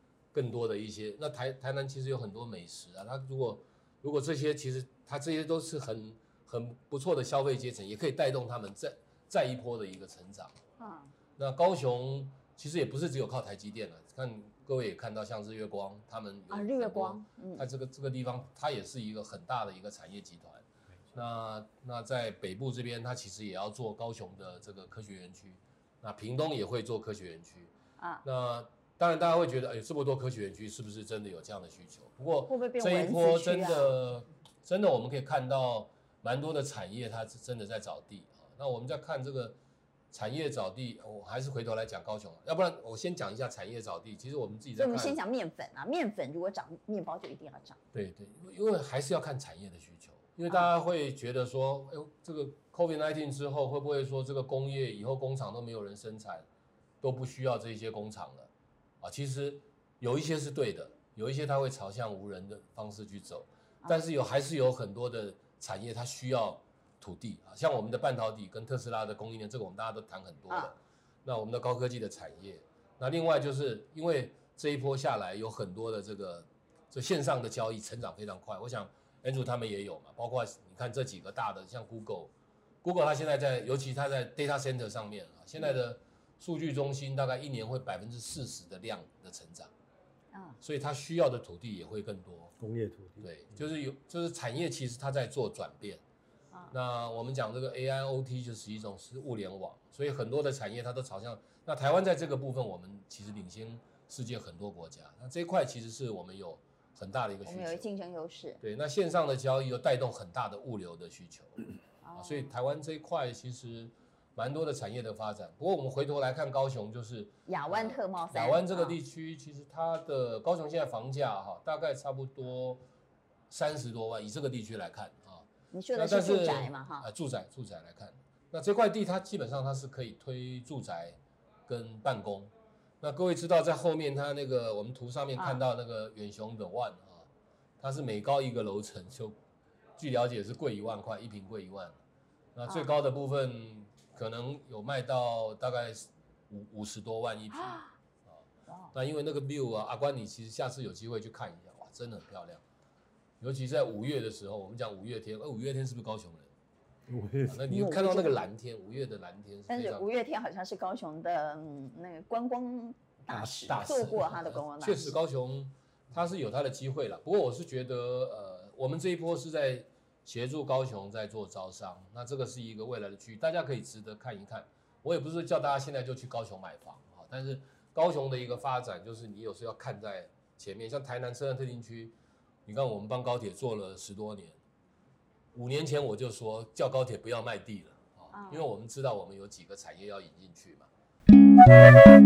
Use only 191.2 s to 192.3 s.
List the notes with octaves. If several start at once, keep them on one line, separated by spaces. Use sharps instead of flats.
G#3 C#4
F#5
B2 C#5 E5
D5
C#5 E5
G#3 C#4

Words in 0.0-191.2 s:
更多的一些。那台台南其实有很多美食啊，它如果如果这些其实它这些都是很很不错的消费阶层，也可以带动他们再再一波的一个成长。嗯，那高雄其实也不是只有靠台积电了，看各位也看到，像日月光他们有啊，日月光，嗯，它这个这个地方，它也是一个很大的一个产业集团。那那在北部这边，它其实也要做高雄的这个科学园区。那屏东也会做科学园区啊。那当然大家会觉得，哎，这么多科学园区是不是真的有这样的需求？不过这一波真的啊真的我们可以看到蛮多的产业，它是真的在找地啊。那我们在看这个产业找地，我还是回头来讲高雄，要不然我先讲一下产业找地。其实我们自己在看，我们先讲面粉啊，面粉如果涨，面包就一定要涨。对对，因为还是要看产业的需求。因为大家会觉得说，哎呦，这个 COVID-19 之后会不会说这个工业以后工厂都没有人生产，都不需要这些工厂了？啊，其实有一些是对的，有一些它会朝向无人的方式去走，但是有还是有很多的产业它需要土地啊，像我们的半导体跟特斯拉的供应链，这个我们大家都谈很多了。那我们的高科技的产业，那另外就是因为这一波下来有很多的这个这线上的交易成长非常快，我想。Andrew 他们也有嘛，包括你看这几个大的，像 Google，Google 它现在在，尤其它在 data center 上面啊，现在的 数据中心大概一年会百分之四十的量的成长，啊，所以它需要的土地也会更多。工业土地，对，就是有，就是产业其实它在做转变。啊，那我们讲这个 AIoT 就是一种是物联网，所以很多的产业它都朝向。那台湾在这个部分，我们其实领先世界很多国家。那这一块其实是我们有。很大的一个需求，我们有竞争优势。对，那线上的交易又带动很大的物流的需求，啊，所以台湾这一块其实蛮多的产业的发展。不过我们回头来看高雄，就是亚湾特贸三，亚湾这个地区，其实它的高雄现在房价哈，大概差不多三十多万，以这个地区来看啊。你说的是住宅嘛哈？啊，住宅住宅来看，那这块地它基本上它是可以推住宅跟办公。那各位知道，在后面它那个我们图上面看到那个远雄的 One 啊，它是每高一个楼层就，据了解是贵一万块，一平贵一万。那最高的部分可能有卖到大概五五十多万一坪啊。那因为那个 view 啊，阿关你其实下次有机会去看一下，哇，真的很漂亮。尤其在五月的时候，我们讲五月天，哎，五月天是不是高雄人？五月，那你看到那个蓝天，五月的蓝天是。但是五月天好像是高雄的那个观光大使，做过他的观光大使。确实，高雄他是有他的机会了。不过我是觉得，呃，我们这一波是在协助高雄在做招商，那这个是一个未来的区域，大家可以值得看一看。我也不是叫大家现在就去高雄买房啊，但是高雄的一个发展，就是你有时候要看在前面。像台南车站特定区，你看我们帮高铁做了十多年。五年前我就说叫高铁不要卖地了啊，因为我们知道我们有几个产业要引进去嘛。